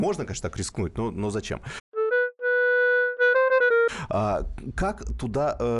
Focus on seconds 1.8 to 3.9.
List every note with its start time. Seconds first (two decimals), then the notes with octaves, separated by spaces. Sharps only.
1.96 A4
2.11 B4
2.42 B4
3.20 B4
3.35 C5
3.50 C5
3.60 B4
3.70 A#4